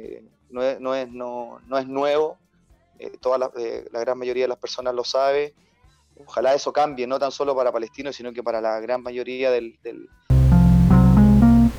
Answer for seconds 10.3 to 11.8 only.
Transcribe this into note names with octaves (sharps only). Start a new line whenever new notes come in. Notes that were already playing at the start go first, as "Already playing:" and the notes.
Already playing: C2 C3
F3
C2 C3 F#3
G#3
A#3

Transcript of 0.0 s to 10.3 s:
no, es, no, es, no, no es nuevo, toda la, gran mayoría de las personas lo sabe. Ojalá eso cambie, no tan solo para Palestino, sino que para la gran mayoría de